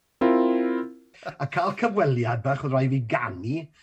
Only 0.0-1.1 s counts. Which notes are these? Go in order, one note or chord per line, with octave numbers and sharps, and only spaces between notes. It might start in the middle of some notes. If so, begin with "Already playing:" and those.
C4 E4 F4 A#4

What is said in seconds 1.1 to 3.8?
a cael cyfweliad bach, oedd rai fi gannu,